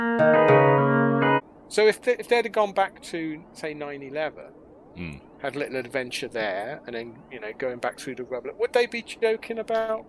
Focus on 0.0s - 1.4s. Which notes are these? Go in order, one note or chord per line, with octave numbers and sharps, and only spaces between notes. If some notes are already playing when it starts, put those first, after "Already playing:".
Already playing: A#3
D#3
D#4 G#4 B4
C#3
A#3
D#4 G#4 B4